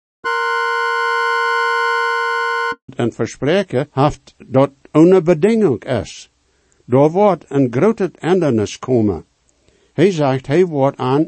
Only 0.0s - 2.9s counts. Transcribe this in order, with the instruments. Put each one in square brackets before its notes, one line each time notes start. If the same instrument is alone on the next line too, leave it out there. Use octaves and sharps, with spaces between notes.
[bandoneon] A#4 C6 F#6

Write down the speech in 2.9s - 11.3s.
het een verspreken heeft dat ohne bedingung is. Daar wordt een grote endernis komen. Hij zegt, hij wordt aan